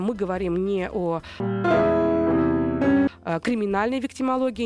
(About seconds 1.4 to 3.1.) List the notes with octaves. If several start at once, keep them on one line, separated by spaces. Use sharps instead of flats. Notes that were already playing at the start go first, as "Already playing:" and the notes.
Already playing: A#2 G3
F4
E2 E3 G#3 E4
E2 C3 E3
G2 G3 C#4